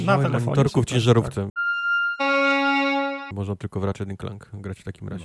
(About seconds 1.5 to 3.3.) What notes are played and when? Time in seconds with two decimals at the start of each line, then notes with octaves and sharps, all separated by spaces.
1.56 F6
2.20 C#4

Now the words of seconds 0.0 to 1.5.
Na, na monitorku w ciężarówce tak.